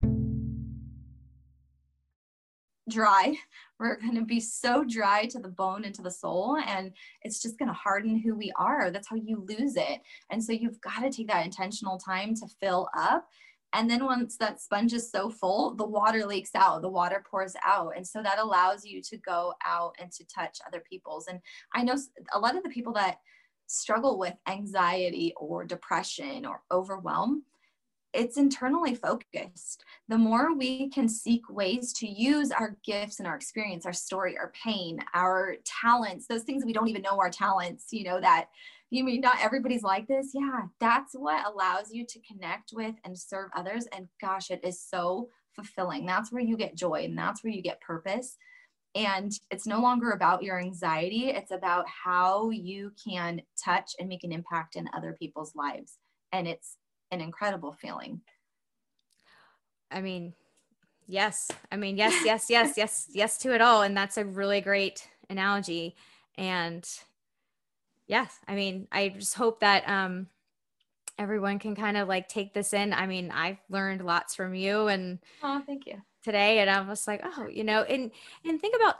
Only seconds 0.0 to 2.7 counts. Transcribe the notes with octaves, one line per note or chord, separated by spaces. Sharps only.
C#2 A2 C3 A3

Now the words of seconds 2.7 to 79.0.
dry. We're going to be so dry to the bone and to the soul, and it's just going to harden who we are. That's how you lose it. And so you've got to take that intentional time to fill up And then once that sponge is so full, the water leaks out, the water pours out. And so that allows you to go out and to touch other people's. And I know a lot of the people that struggle with anxiety or depression or overwhelm, it's internally focused. The more we can seek ways to use our gifts and our experience, our story, our pain, our talents, those things we don't even know our talents, you know, that you mean not everybody's like this? Yeah, that's what allows you to connect with and serve others. And gosh, it is so fulfilling. That's where you get joy and that's where you get purpose. And it's no longer about your anxiety, it's about how you can touch and make an impact in other people's lives. And it's an incredible feeling. I mean, yes. I mean, yes, yes, yes, yes, yes to it all. And that's a really great analogy. And yes, I mean, I just hope that um everyone can kind of like take this in. I mean, I've learned lots from you and oh, thank you. Today and I was like, oh, you know, and and think about